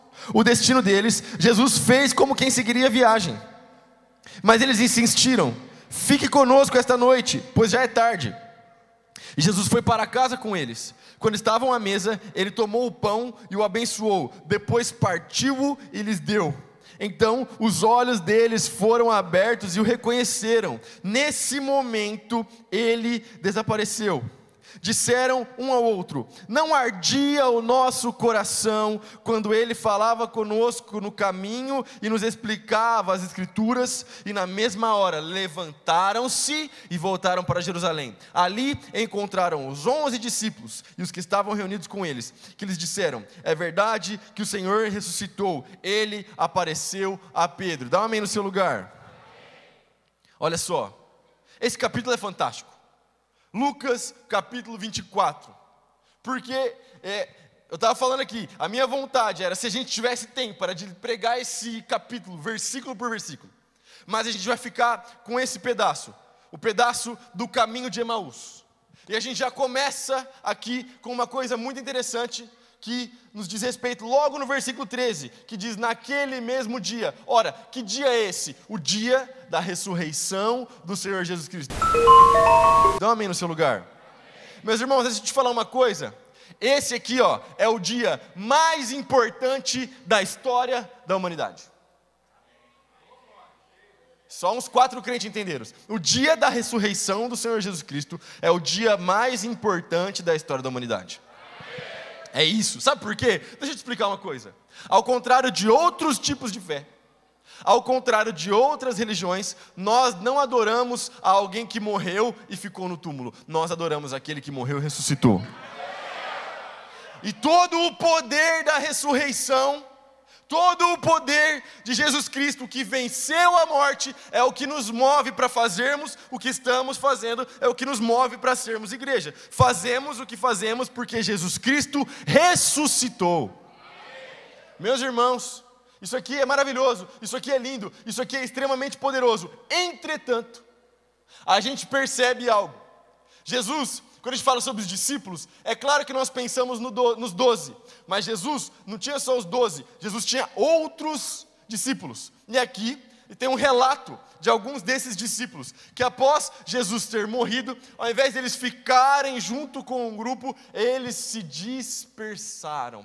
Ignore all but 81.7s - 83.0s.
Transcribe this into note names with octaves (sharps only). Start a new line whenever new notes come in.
E6
A#4
C6
C#6
E5
A#5
C#6
G4